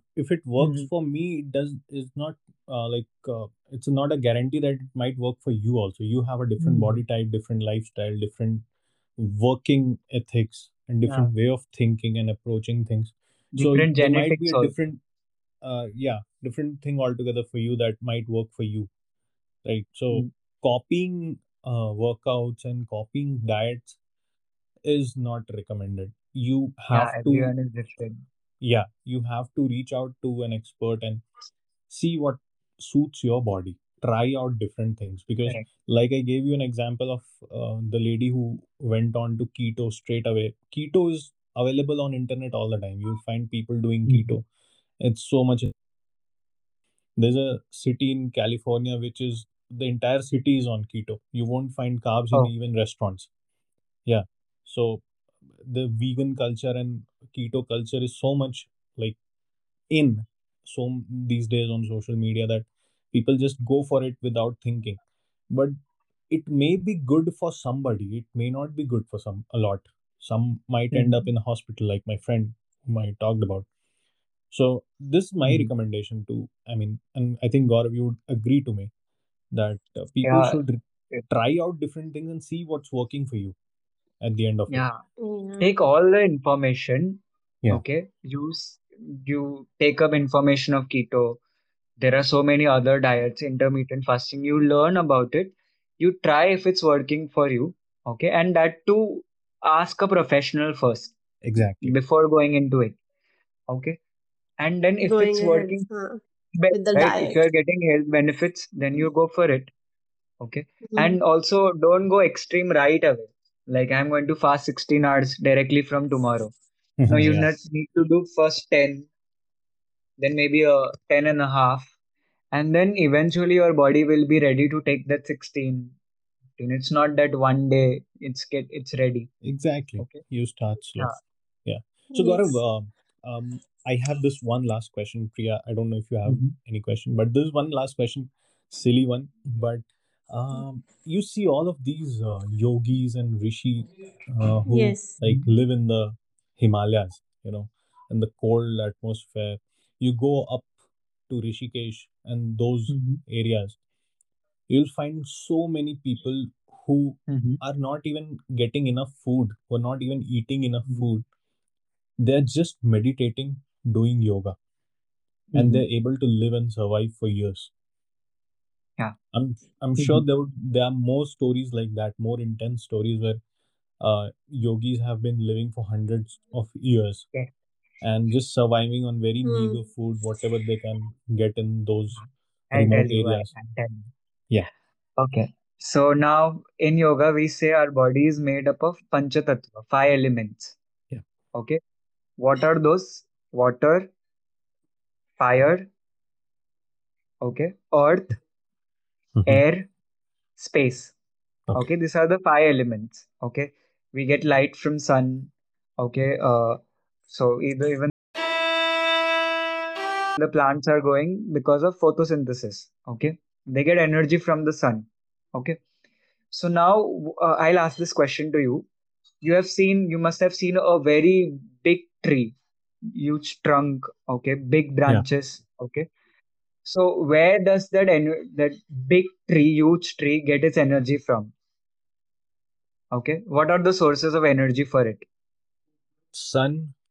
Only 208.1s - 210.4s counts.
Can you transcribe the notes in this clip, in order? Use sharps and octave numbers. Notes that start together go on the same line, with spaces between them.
E4
G4